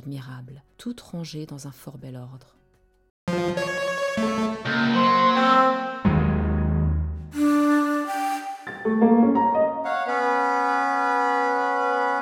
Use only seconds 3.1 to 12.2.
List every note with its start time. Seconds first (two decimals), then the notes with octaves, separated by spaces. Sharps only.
3.28 F3
3.57 C#5
4.17 A3
4.65 C#2 A#3 G6
4.94 F#3 C5
5.36 C4 E6
6.05 D#2 D#3 F#3 G#3
7.33 D4
8.07 G5
8.67 A6
8.85 A3
9.01 A#3
9.22 C#4
9.35 A#5
9.54 D#5
9.85 C#5 F5 F#5
10.07 B3 C#4 B4